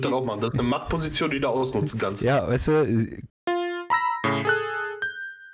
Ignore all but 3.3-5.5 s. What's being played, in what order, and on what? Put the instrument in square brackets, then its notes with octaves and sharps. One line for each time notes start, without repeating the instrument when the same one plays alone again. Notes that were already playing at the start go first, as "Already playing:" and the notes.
[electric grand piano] F4
A#5 B5 E6 A#6
A2 C#3
G#4 A4 F#6
G6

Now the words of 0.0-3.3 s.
dann auch machen. Das ist eine Machtposition, die du ausnutzen kannst. Ja, weißt du,